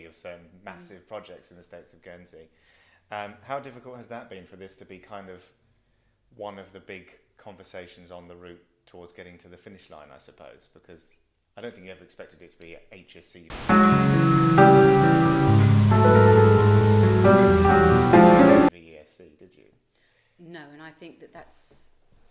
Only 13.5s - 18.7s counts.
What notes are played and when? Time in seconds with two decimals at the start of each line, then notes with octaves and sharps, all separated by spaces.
13.69 F#3 G#3 F#4
13.92 C#3
14.14 E3
14.37 E3
14.58 C#3 G3 G4
14.80 C#3
15.02 E3
15.25 C#3
15.47 G#2
15.69 G#2
15.91 F#3 A3 A4
16.04 B4
16.14 G#2 A#4
16.26 A4
16.36 G#2 G#3 G#4
16.58 G#2
16.81 G#2
17.03 F#3
17.24 B2 G3 G4
17.47 E2
17.64 G4
17.69 E2 F#3 F#4
17.92 B2
18.13 F3 G#3 F4
18.36 G#3 C#4
18.48 D4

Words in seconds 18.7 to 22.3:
v ESC, did you? No, and I think that that's